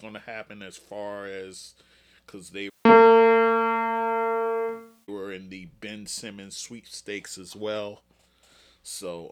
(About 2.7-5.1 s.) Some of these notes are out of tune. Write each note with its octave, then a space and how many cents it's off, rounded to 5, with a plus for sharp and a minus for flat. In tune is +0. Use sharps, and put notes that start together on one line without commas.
A#3 -45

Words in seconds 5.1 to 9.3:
were in the Ben Simmons sweepstakes as well. So